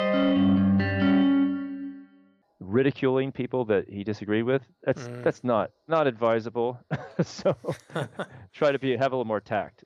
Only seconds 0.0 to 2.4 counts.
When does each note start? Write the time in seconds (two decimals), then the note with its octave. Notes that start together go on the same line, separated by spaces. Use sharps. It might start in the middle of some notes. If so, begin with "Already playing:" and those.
Already playing: G3 C5 D#5
0.14 C#4
0.36 G2
0.57 G2
0.80 G3
1.02 C#4